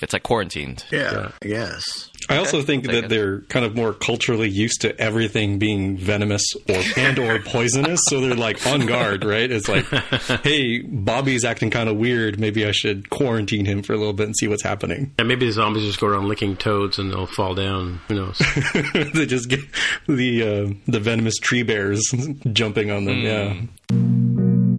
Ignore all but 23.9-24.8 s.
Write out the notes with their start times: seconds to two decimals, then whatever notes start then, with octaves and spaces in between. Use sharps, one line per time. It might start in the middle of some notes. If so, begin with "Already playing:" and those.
Already playing: B2 F#3 A#3
24.36 B2 F#3 A#3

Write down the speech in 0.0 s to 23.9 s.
It's like quarantined. Yeah, I guess. I also think I'll that it. they're kind of more culturally used to everything being venomous or and or poisonous, so they're like on guard, right? It's like, hey, Bobby's acting kind of weird. Maybe I should quarantine him for a little bit and see what's happening. and maybe the zombies just go around licking toads and they'll fall down. Who knows? they just get the uh, the venomous tree bears jumping on them. Yeah.